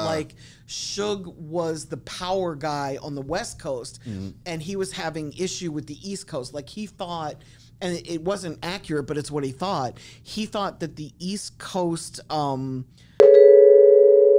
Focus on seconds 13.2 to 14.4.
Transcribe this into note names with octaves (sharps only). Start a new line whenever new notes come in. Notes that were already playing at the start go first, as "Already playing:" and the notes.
Already playing: G#4 A4 B4 C#5
G#4 B4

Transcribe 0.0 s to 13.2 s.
like Suge was the power guy on the West Coast, Mm-hmm. and he was having issue with the East Coast. Like he thought. And it- it wasn't accurate, but it's what he thought. He thought that the East Coast um,